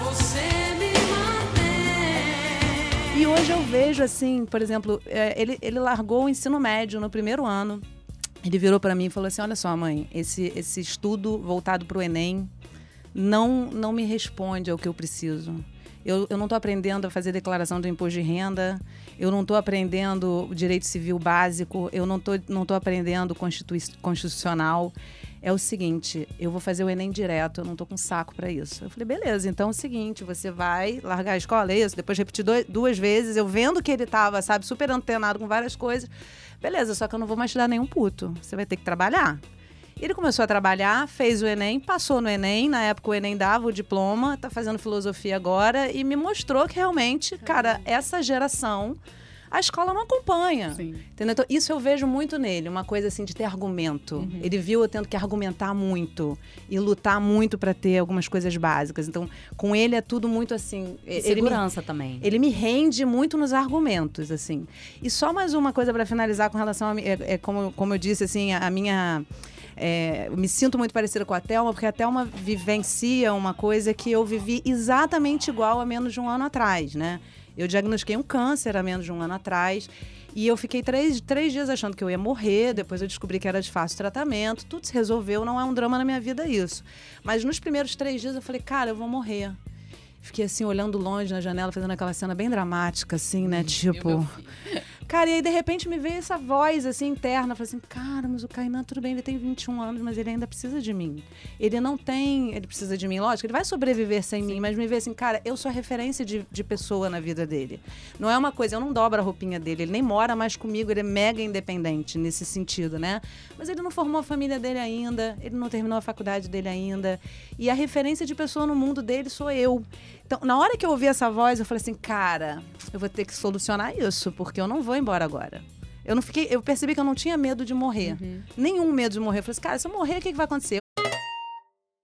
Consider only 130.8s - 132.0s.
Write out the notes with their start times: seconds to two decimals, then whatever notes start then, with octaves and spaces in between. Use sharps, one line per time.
130.97 G#4
131.05 E5
131.12 A#5